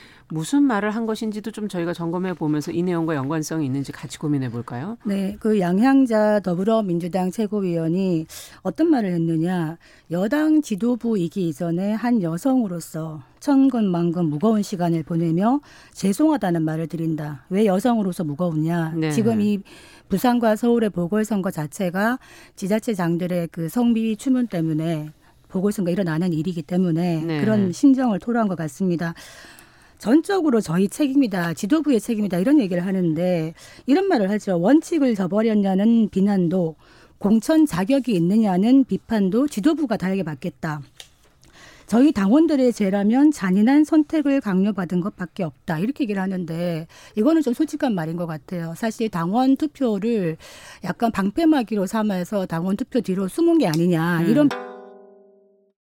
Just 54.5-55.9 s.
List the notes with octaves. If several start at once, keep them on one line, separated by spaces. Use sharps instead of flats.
G3 G#3 B3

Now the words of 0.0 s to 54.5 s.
무슨 말을 한 것인지도 좀 저희가 점검해 보면서 이 내용과 연관성이 있는지 같이 고민해 볼까요? 네, 그 양향자 더불어민주당 최고위원이 어떤 말을 했느냐. 여당 지도부이기 이전에 한 여성으로서 천근만근 무거운 시간을 보내며 죄송하다는 말을 드린다. 왜 여성으로서 무거우냐. 네. 지금 이 부산과 서울의 보궐선거 자체가 지자체장들의 그 성비 추문 때문에 보궐선거 일어나는 일이기 때문에 네. 그런 심정을 토로한 것 같습니다. 전적으로 저희 책임이다, 지도부의 책임이다 이런 얘기를 하는데 이런 말을 하죠. 원칙을 저버렸냐는 비난도 공천 자격이 있느냐는 비판도 지도부가 다르게 받겠다. 저희 당원들의 죄라면 잔인한 선택을 강요받은 것밖에 없다. 이렇게 얘기를 하는데 이거는 좀 솔직한 말인 것 같아요. 사실 당원 투표를 약간 방패막이로 삼아서 당원 투표 뒤로 숨은 게 아니냐 이런 음.